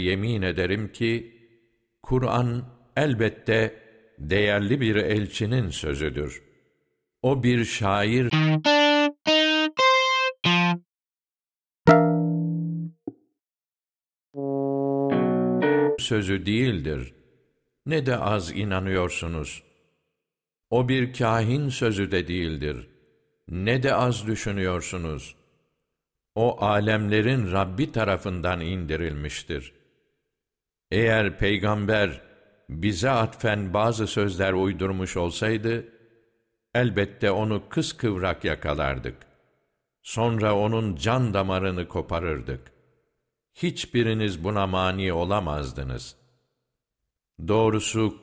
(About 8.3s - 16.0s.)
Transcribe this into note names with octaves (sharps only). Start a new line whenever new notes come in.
D#3
D4
D#4
C5
F3
E3 D4 A#4 E5 F5
C#3
B2 F#3
C#3 D4 A4 A#4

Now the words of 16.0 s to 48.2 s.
sözü değildir. Ne de az inanıyorsunuz. O bir kahin sözü de değildir. Ne de az düşünüyorsunuz. O alemlerin Rabbi tarafından indirilmiştir. Eğer peygamber, bize atfen bazı sözler uydurmuş olsaydı, elbette onu kıskıvrak yakalardık. Sonra onun can damarını koparırdık. Hiçbiriniz buna mani olamazdınız. Doğrusu